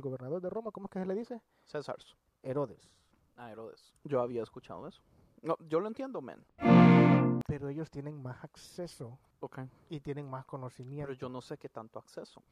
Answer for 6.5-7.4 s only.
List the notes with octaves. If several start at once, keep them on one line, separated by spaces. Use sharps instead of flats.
C3 F3 A#3 D4 F4